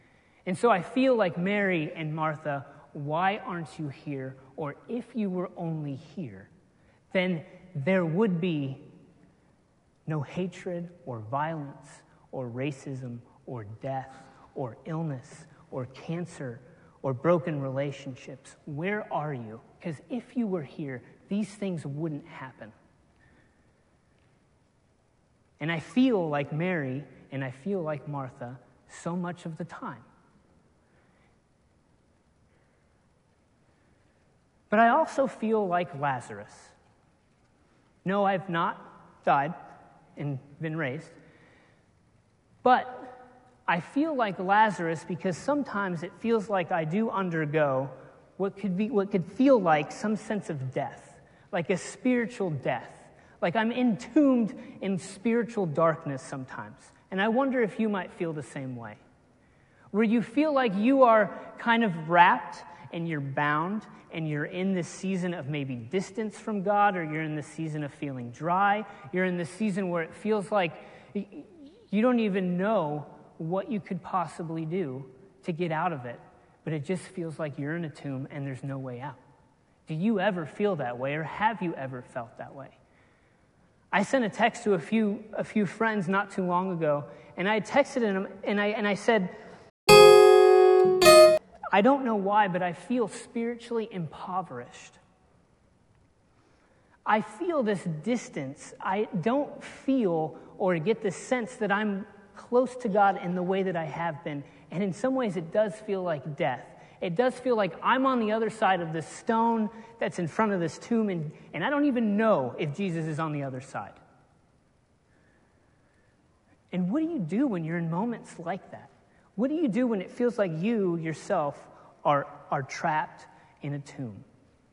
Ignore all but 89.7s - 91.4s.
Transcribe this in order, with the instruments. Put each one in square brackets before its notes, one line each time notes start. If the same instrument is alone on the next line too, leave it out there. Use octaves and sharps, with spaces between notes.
[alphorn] F#4 [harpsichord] G#4 C5 G#5
[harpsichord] F4 D#5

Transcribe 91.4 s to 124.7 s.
I don't know why, but I feel spiritually impoverished. I feel this distance. I don't feel or get the sense that I'm close to God in the way that I have been. And in some ways, it does feel like death. It does feel like I'm on the other side of this stone that's in front of this tomb, and, and I don't even know if Jesus is on the other side. And what do you do when you're in moments like that? What do you do when it feels like you yourself are, are trapped in a tomb?